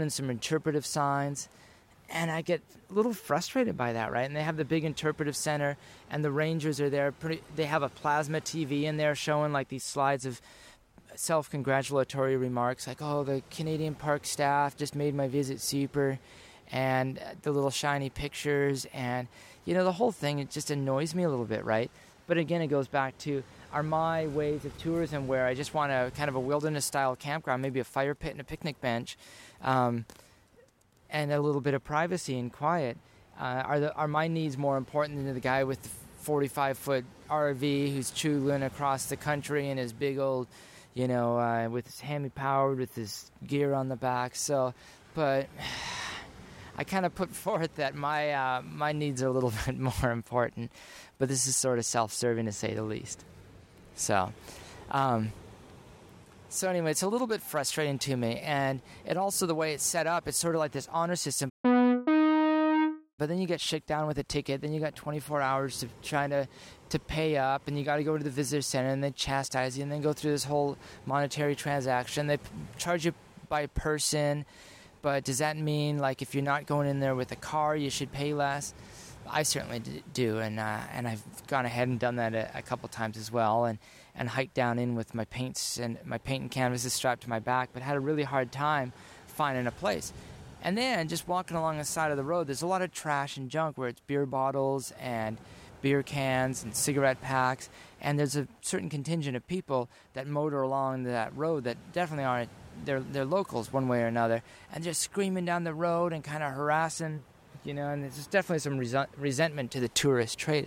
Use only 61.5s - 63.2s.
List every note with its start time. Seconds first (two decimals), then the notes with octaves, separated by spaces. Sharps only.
61.64 B3
62.07 D#4